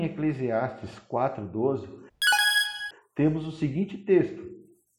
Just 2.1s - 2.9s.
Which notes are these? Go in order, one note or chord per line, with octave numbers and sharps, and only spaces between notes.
G#6
F#6
G#5
G#6